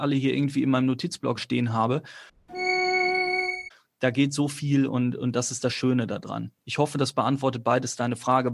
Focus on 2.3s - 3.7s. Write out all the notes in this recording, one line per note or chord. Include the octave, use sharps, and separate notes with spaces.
F#4 C#7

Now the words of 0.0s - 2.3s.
alle hier irgendwie in meinem Notizblock stehen habe.